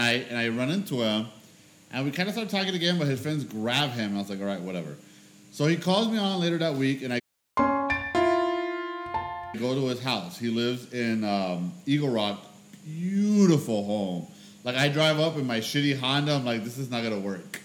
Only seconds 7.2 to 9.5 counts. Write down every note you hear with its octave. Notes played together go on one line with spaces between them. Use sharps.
C#4 C6
A6 D7
E4 F4
A5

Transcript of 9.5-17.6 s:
go to his house. He lives in um, Eagle Rock, beautiful home. Like I drive up in my shitty Honda. I'm like, this is not gonna work.